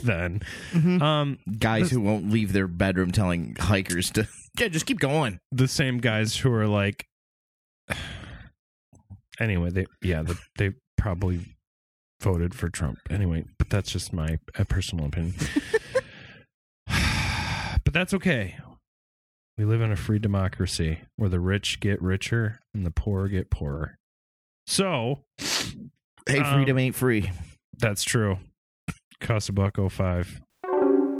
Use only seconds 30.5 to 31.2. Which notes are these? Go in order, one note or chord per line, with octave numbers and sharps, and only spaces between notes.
C#4 D4 F#4 G4 C5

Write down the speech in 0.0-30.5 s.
then. Um, Guys who won't leave their bedroom telling hikers to yeah, just keep going. the same guys who are like anyway they yeah they, they probably voted for trump. Anyway but that's just my uh, personal opinion. But that's okay. We live in a free democracy where the rich get richer and the poor get poorer. So Hey, Um, freedom ain't free. that's true. Cost a buck 05